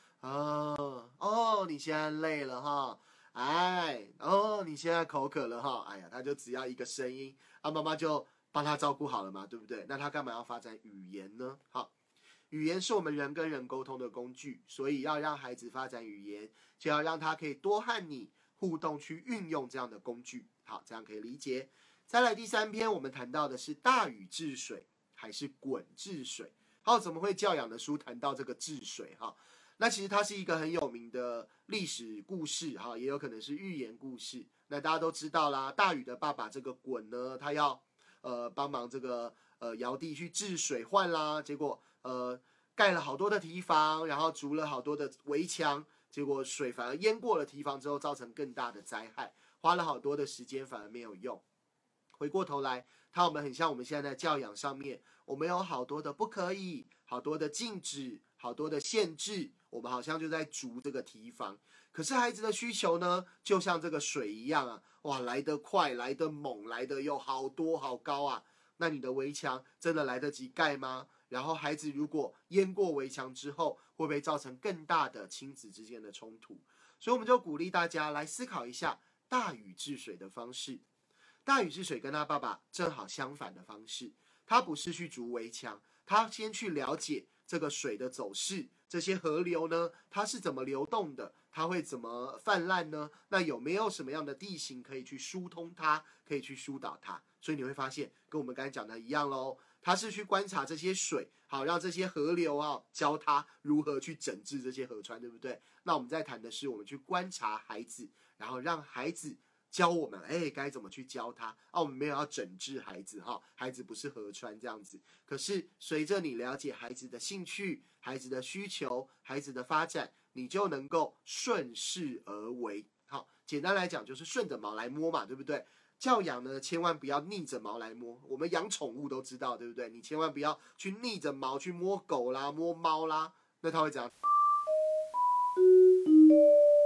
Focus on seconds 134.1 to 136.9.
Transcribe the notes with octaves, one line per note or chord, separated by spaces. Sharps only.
D6
D#5
B5
F#4
D#4
D5